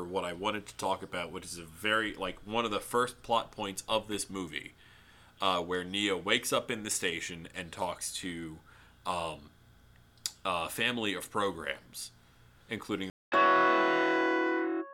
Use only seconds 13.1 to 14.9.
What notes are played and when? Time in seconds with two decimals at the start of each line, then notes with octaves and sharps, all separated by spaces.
13.33 E4 F#4 B4 C#5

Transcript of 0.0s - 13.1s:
what I wanted to talk about, which is a very like one of the first plot points of this movie, uh, where Neo wakes up in the station and talks to um, a family of programs, including